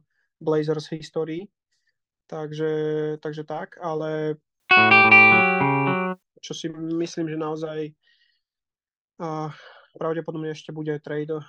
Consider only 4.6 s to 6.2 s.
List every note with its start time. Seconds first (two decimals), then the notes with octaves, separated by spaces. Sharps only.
4.71 F#4
4.77 A2
4.91 G4
5.04 A2
5.12 G4
5.32 F#3
5.61 C#3
5.87 F#3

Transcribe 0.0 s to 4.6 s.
Blazers histórii. Takže, takže tak, ale